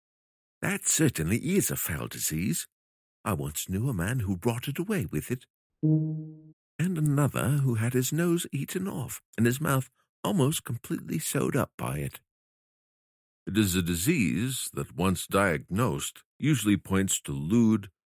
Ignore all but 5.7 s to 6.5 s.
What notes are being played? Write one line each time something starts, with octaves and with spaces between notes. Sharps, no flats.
D#3